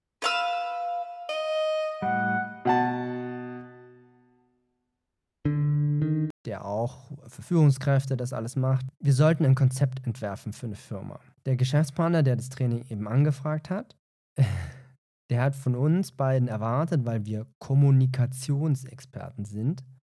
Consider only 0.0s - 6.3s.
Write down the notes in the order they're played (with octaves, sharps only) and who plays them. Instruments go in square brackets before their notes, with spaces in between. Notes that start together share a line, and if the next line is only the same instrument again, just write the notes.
[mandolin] B4 F5 E6
[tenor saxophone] D#5
[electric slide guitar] A2 G3 [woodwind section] F#5
[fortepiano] B2 F#5 A5
[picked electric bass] D3
D#3